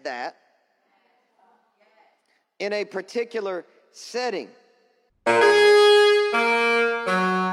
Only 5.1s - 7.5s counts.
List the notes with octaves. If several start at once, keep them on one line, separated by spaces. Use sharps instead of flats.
A#2
G#4
A#3
F#3